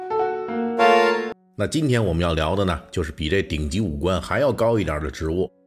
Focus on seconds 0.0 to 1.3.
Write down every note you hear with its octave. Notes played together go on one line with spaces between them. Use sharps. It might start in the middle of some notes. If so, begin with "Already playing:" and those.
Already playing: F#4
A4
F#4
A#3
A3 F4 A#4 C#5 F5 A5